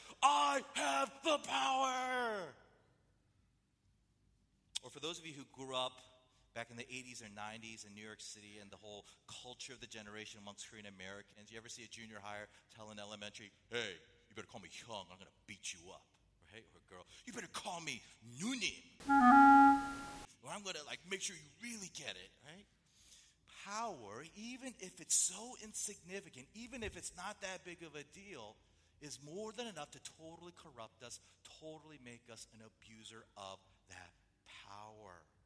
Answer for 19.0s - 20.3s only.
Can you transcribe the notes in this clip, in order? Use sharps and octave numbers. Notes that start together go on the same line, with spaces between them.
C#4
B3
C#4